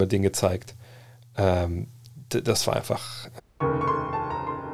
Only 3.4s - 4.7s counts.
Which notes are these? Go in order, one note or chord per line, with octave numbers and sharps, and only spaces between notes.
F1 D#2 C#3 C#6
C#6
C6
A5
A#5
C6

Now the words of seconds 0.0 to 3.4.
mir den gezeigt. Ähm, das war einfach,